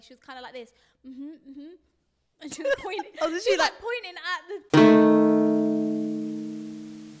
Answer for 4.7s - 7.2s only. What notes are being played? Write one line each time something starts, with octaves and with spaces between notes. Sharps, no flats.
D#3 A3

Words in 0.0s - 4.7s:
She was kind of like this, mm-hmm, mm-hmm. And she was pointing. Oh, she she was like, like- pointing at the.